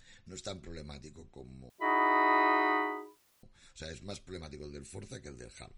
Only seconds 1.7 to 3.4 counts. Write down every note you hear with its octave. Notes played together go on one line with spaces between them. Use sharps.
D#4 E4 F#4 G#4 D#5 B5